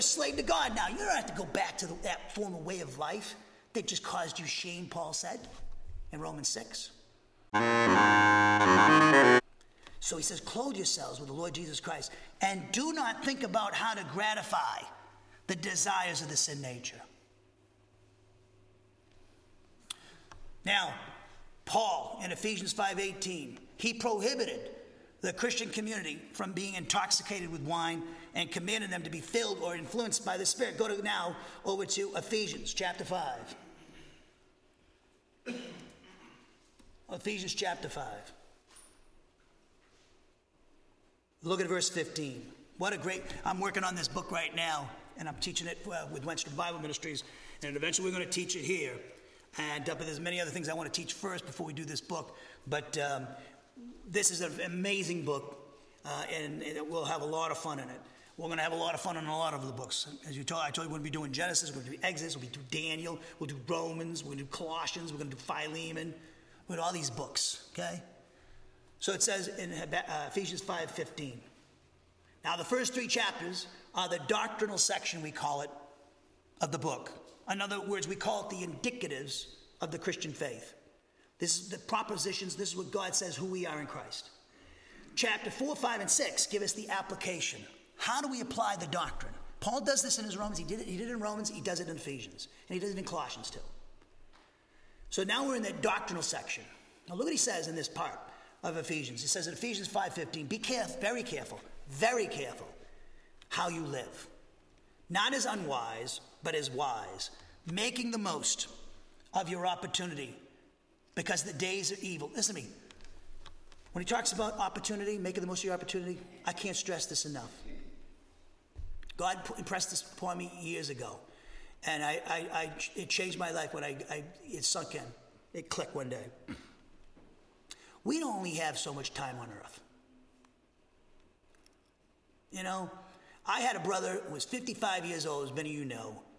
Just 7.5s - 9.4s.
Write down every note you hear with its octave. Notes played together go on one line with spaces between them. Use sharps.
G#2
A#2
F#2
G#2
G#2
F#2
G#2
D#3
D#3
C#3
B2